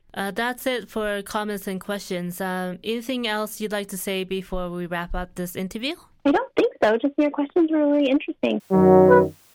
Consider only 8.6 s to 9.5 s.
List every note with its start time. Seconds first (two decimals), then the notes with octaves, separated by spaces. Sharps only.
8.72 F#2 D#3 F#3
9.08 B4